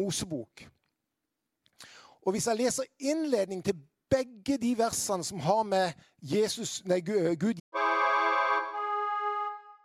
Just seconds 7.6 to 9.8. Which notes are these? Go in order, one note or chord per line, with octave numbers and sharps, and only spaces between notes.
E4 G#4 C5 C#5 C#6 D6
G#4